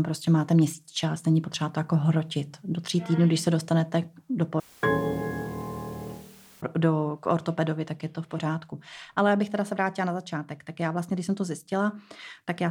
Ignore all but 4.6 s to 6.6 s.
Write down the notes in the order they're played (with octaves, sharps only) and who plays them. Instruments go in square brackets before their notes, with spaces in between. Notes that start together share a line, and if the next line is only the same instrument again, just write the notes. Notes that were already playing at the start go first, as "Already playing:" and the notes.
[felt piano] D#1 E2 C#4 A4 C6 G#6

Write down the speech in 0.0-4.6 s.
prostě máte měsíc čas, není potřeba to jako hrotit. Do tří týdnů, když se dostanete do,